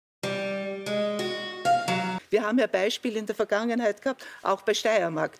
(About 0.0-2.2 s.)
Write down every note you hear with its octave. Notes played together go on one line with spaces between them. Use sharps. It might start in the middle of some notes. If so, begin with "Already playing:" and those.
G3
G#3
F#4
F5
F#3